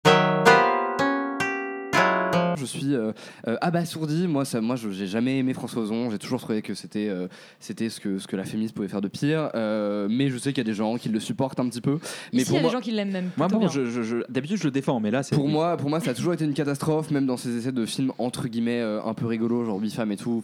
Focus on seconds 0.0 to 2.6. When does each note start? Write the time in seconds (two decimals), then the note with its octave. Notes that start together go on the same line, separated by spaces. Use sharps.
0.05 D#3 F#3 D#5 E5 G5
0.45 A#3 B3 F4 G4 B4 C5
0.99 C#4
1.40 G4
1.93 F#3 G#3 E4 F4
2.33 F3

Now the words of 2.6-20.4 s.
Je suis euh, euh, abasourdi. Moi, ça, moi, je- j'ai jamais aimé François Ozon. J'ai toujours trouvé que c'était euh, c'était ce que ce que la féministe pouvait faire de pire. Euh, mais je sais qu'il y a des gens qui le supportent un petit peu. Mais Ici, il y a moi- des gens qui l'aiment même. Moi, plutôt bon, bien. je, je- je- d'habitude, je le défends, mais là, c'est. Pour moi, pour moi, ça a toujours été une catastrophe, même dans ces essais de films entre guillemets euh, un peu rigolos, genre Bifam et tout.